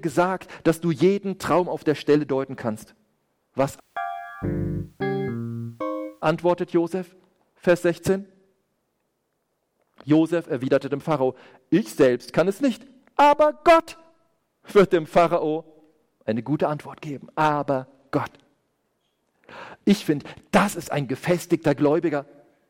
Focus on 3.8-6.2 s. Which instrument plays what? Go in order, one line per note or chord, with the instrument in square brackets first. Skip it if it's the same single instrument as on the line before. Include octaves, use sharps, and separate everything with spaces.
[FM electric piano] F5 G5 D6 G#6
G#1 G2 D3 F3
C#3 G3 G4 G#6 C7
A#2
D#4 C5 C#6